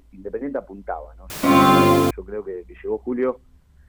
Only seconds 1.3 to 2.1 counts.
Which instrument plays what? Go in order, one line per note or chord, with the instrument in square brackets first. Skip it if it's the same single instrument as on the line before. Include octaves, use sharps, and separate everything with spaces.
[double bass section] G1 [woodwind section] C4 [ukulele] C#4 [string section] F4